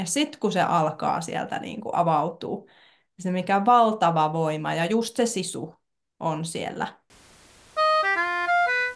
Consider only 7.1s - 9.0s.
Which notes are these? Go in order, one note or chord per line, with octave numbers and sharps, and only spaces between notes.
D#5
G4
F4
F5
B4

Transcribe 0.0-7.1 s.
Ja sitten kun se alkaa sieltä niin kuin avautuu, se mikä valtava voima ja just se sisu on siellä.